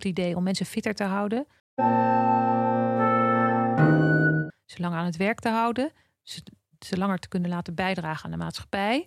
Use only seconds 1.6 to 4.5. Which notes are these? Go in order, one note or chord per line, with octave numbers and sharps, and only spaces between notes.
A#2 C4 A5
A4
A1 D#2 D#3 F#6